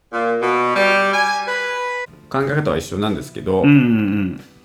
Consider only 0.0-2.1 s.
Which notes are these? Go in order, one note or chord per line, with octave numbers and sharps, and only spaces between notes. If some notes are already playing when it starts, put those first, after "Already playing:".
A#2
B2
G3
G#5
B4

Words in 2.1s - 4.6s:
考え方は一緒なんですけど、うんうん